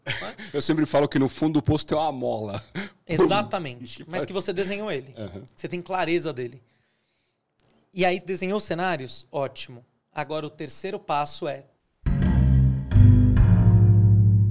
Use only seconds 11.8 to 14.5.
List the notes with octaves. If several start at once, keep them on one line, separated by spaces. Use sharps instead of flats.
C#3 F#3
C2 C3
G1 B2
A#1 G#2